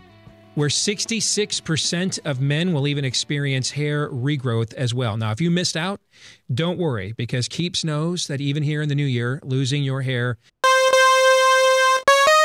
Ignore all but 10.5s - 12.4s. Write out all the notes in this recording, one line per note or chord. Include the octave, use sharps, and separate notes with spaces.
C5
C5
C#5
D#5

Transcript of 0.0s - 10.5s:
where 66% of men will even experience hair regrowth as well. Now, if you missed out, don't worry because Keeps knows that even here in the new year, losing your hair